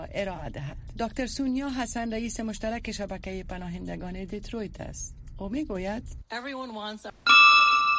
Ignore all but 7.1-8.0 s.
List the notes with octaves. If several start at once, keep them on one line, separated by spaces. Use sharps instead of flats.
D6 E6 F6 E7